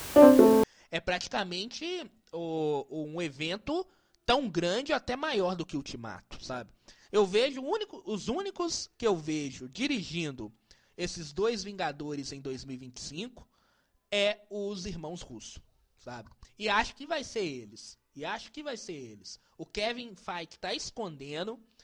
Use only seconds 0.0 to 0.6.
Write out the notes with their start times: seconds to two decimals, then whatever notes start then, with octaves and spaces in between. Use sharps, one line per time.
0.16 D4
0.22 C4
0.39 A3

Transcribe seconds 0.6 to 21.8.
é praticamente o, um evento tão grande até maior do que Ultimato, sabe? Eu vejo único, os únicos que eu vejo dirigindo esses dois Vingadores em 2025 é os irmãos Russo, sabe? E acho que vai ser eles. E acho que vai ser eles. O Kevin Feige tá escondendo